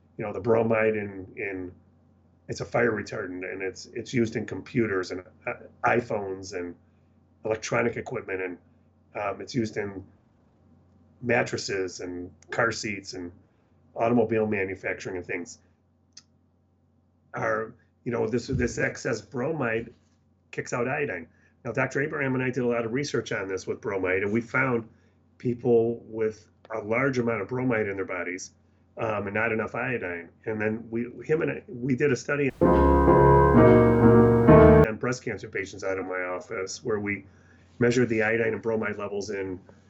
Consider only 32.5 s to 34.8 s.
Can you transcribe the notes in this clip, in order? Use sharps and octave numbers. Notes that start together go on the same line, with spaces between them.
C#2 C#3 F3
C#2 C#3 F3
A#2 F#3 A#3 D#4
A#2 F#3 A#3 D#4
D#2 D#3 A3 D#4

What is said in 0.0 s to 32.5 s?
you know, the bromide in, in it's a fire retardant and it's it's used in computers and uh, iPhones and electronic equipment and um, it's used in mattresses and car seats and automobile manufacturing and things. Are you know this this excess bromide kicks out iodine. Now dr abraham and i did a lot of research on this with bromide and we found people with a large amount of bromide in their bodies um, and not enough iodine and then we him and I, we did a study